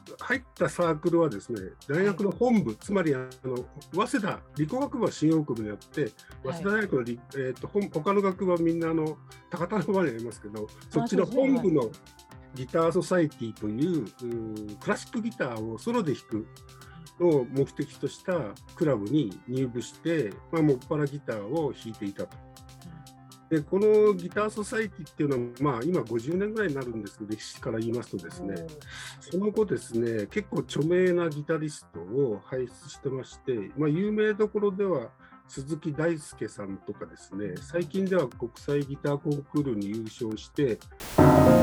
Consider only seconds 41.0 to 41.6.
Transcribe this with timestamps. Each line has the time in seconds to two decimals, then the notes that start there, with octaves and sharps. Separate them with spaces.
41.18 F#1 F2 D3 F#3 D#4
41.38 D#4
41.46 A#2 F3